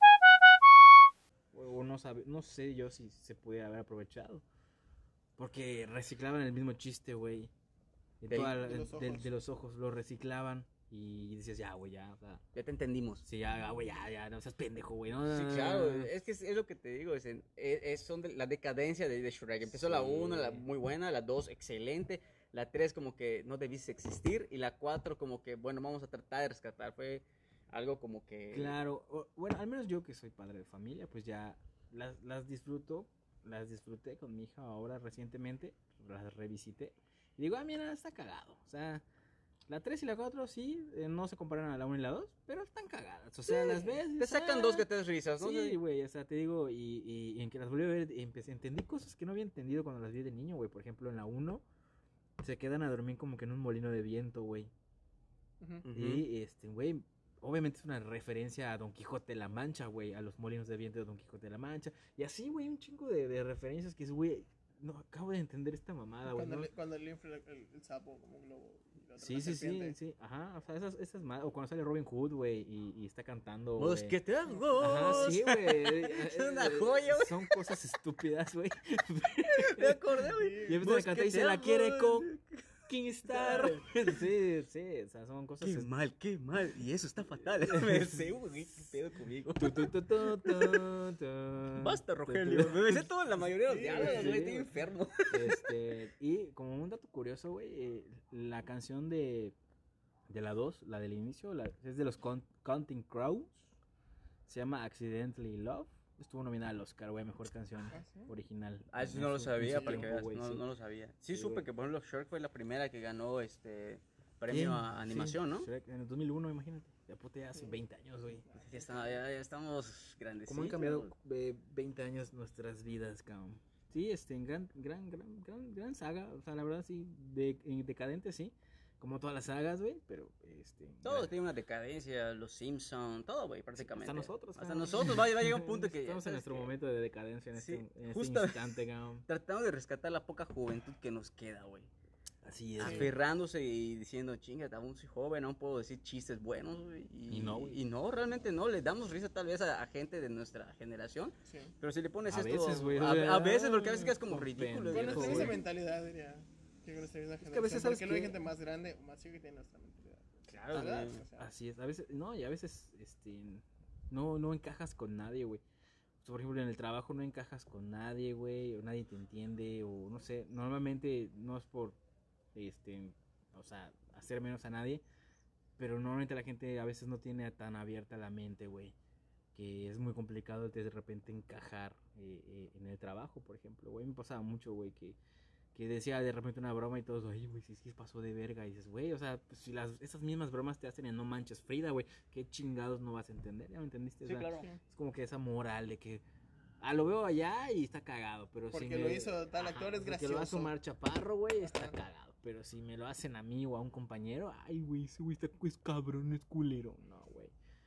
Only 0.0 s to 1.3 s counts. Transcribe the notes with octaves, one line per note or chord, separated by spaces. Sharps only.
G#5
F#5
F#5
C#6